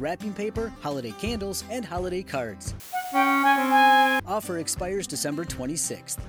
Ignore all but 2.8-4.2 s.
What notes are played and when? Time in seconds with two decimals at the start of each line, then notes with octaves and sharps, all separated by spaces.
2.93 F#5
3.14 C#4 G5
3.43 C#4 G#5
3.57 C4
3.71 G#5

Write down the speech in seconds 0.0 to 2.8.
wrapping paper, holiday candles, and holiday cards.